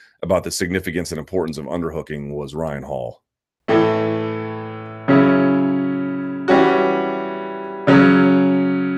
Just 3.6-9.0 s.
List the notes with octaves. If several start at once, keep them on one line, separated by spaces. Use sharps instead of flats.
A2 E3 A3
C#3 F#3 C#4 E4
E3 G3 C#4 F#4
C#3 F#3 C#4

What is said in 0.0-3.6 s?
about the significance and importance of underhooking was Ryan Hall.